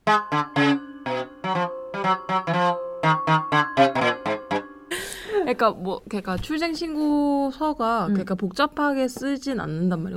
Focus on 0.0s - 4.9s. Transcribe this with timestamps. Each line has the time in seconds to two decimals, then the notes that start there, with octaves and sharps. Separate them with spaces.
0.07 G#3
0.32 D3
0.56 C#3
1.06 B2
1.44 F#3
1.55 F3
1.94 G3
2.04 F#3
2.29 F#3
2.47 E3
2.53 F3
3.03 D#3
3.27 D#3
3.52 D3
3.77 C3
3.95 B2
4.01 A#2
4.26 G#2
4.51 G2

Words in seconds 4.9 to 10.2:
그러니까 뭐 그러니까 출생 신고서가 음. 그러니까 복잡하게 쓰진 않는단 말이에요.